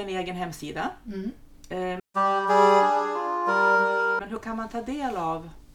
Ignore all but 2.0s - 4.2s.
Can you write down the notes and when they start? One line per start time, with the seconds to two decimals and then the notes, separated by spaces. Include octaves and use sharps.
2.16 G3 G4
2.48 G3 G#4
2.81 D4
3.14 F4
3.47 G3 A#4
3.79 G3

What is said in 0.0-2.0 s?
en egen hemsida. Mm. Ehm,